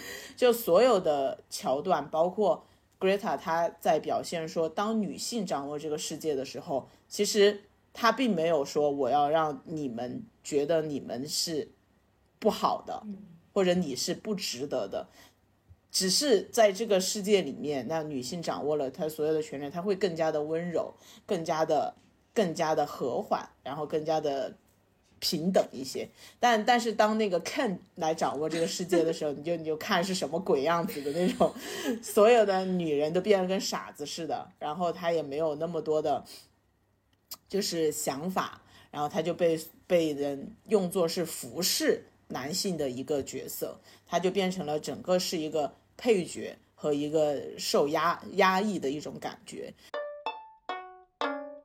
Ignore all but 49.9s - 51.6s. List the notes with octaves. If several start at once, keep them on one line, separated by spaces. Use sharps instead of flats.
D5
A5
F#4
C#4 D4